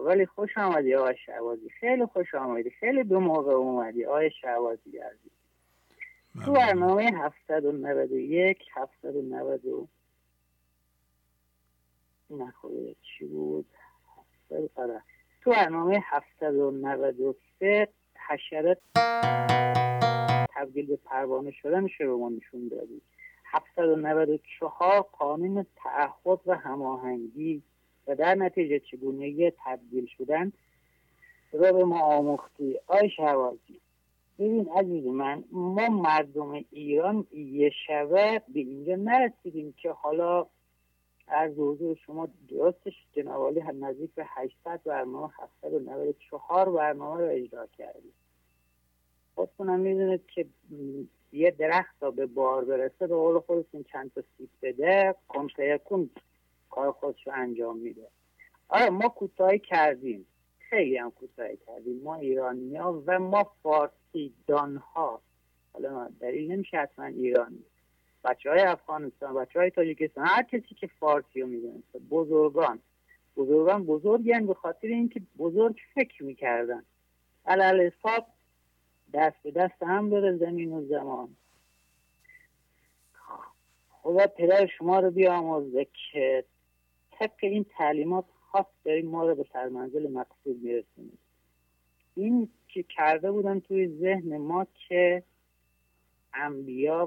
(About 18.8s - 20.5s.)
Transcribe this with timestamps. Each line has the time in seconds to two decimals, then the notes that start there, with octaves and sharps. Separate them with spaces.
18.96 A#3
19.23 B2
19.49 B2
19.75 B2
20.01 A#3
20.28 B2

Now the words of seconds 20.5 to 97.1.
تبدیل به پروانه شدن به ما نشون دادی 794 قانون تعهد و هماهنگی و در نتیجه چگونگی تبدیل شدن را به ما آموختی. آی شهوازی ببین عزیز من ما مردم ایران یه شبه به اینجا نرسیدیم که حالا از حضور شما درستش هم نزدیک به 800 برنامه 794 برنامه رو اجرا کردیم. خودتونم می‌دونید که یه درخت تا به بار برسه به قول خودتون چند تا سیب بده کن کار خودش رو انجام میده. آره ما کوتاهی کردیم. خیلی هم کوتاهی کردیم. ما ایرانی ها و ما فارسی دان ها حالا دلیل نمیشه حتما ایرانی بچه های افغانستان بچه های تاجیکستان هر کسی که فارسی رو می‌دونست بزرگان. بزرگان بزرگن به خاطر اینکه بزرگ فکر می‌کردن. علال حساب دست به دست هم بره زمین و زمان. خدا پدر شما رو بیامرزه که طبق این تعلیمات خاص داریم ما رو به سرمنزل مقصود میرسونیم. این که کرده بودن توی ذهن ما که انبیا